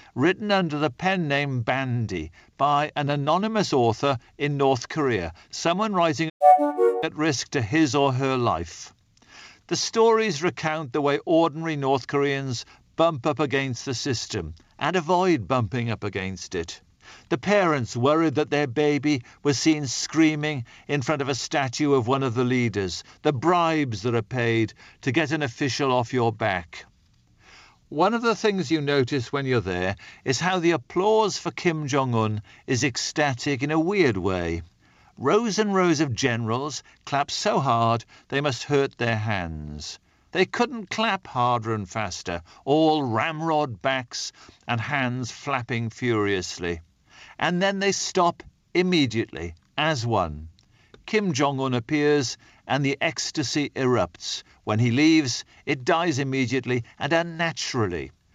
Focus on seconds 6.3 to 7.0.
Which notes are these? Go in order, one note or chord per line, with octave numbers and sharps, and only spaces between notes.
D5 F#5
D4
F#4 A#4